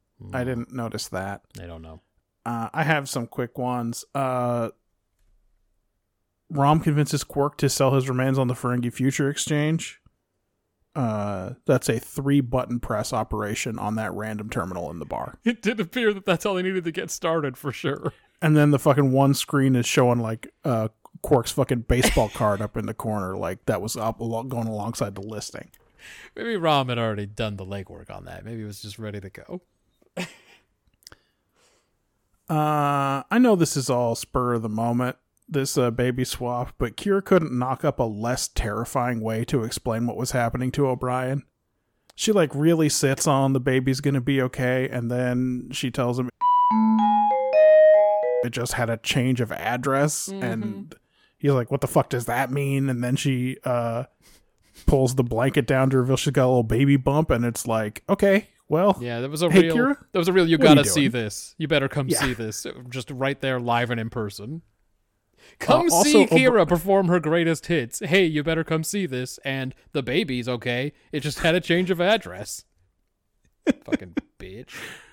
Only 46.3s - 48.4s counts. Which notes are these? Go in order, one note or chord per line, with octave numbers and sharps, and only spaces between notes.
B5
A3
G#5
C5
D#5
G#5
B4